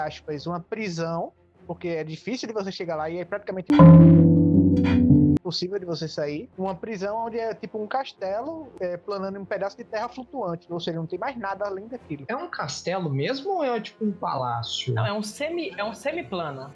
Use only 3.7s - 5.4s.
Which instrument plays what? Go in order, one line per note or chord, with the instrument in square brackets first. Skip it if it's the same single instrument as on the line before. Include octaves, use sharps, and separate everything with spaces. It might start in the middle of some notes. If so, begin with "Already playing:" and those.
Already playing: [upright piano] D4
[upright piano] F#2 [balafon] E3
[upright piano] E3
B3
D4
F#2
B3
E2
D3